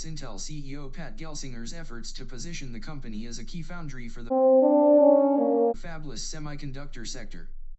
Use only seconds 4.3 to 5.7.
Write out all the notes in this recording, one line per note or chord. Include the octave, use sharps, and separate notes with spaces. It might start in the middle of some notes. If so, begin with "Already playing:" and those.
Already playing: C4
D4
C#4
A#3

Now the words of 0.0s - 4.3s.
Intel CEO Pat Gelsinger's efforts to position the company as a key foundry for the